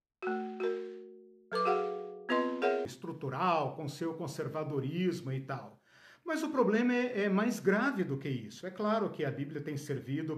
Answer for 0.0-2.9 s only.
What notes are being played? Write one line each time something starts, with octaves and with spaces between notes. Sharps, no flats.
A3 F#4
F#4 A#4
F#3 A4 B4 D6
F#4 G#4 F5 F#5
B3 C4 F4 B4 D#5 C6
G#4 A#4 C#5 E5 F#5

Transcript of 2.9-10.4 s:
estrutural, com seu conservadorismo e tal. Mas o problema é, é mais grave do que isso. É claro que a Bíblia tem servido